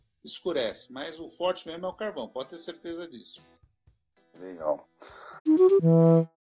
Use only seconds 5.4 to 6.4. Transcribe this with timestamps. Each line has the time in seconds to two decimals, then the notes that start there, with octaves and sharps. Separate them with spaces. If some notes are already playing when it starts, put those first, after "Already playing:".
5.46 D#4
5.58 F#4
5.70 G4
5.82 E3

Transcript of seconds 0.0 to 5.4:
escurece. Mas o forte mesmo é o carvão, pode ter certeza disso. Legal.